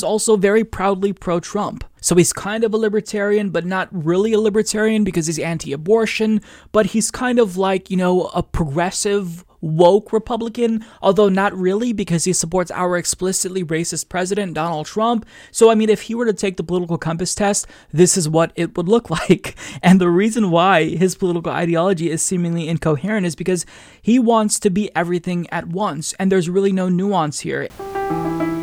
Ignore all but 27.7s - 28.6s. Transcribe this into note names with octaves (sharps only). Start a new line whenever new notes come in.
G4
G4
E3
E4
E4